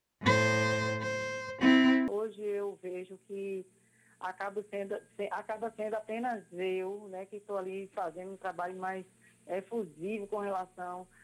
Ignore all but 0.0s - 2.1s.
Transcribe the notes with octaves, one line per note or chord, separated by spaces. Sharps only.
A2 C5
C5
C4 E4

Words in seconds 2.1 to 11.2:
Hoje eu vejo que acaba sendo, se- acaba sendo apenas eu, né, que estou ali fazendo um trabalho mais efusivo com relação